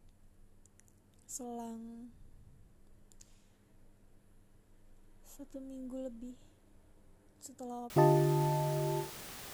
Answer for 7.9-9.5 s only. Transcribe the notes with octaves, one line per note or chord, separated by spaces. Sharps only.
D3 F4 G4 D#5 A5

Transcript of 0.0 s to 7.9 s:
selang satu minggu lebih setelah